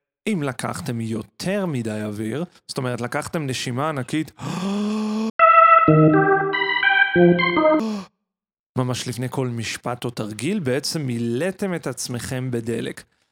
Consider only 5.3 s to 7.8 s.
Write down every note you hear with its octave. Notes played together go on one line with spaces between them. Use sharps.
E5
D#3
G4
B5
G5
F3
C6
D#4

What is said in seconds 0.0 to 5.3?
אם לקחתם יותר מדי אוויר, זאת אומרת לקחתם נשימה ענקית,